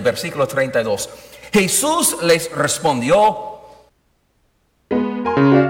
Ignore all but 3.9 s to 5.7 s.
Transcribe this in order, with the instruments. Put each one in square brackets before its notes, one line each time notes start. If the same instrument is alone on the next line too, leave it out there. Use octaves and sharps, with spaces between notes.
[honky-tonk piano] G#3 B3
A#4 G#5 C6
[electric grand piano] C#3
[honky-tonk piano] F#4 D5 F5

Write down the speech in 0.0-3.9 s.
versículo 32. Jesús les respondió,